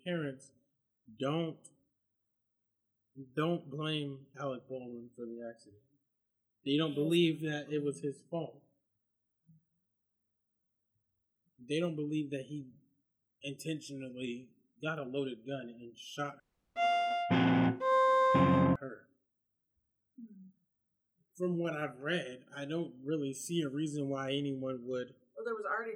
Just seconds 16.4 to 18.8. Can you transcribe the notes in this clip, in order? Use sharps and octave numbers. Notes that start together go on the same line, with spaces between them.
F5
A#2 F3 C4 F#4
C5
F#2 C#3 F3 C4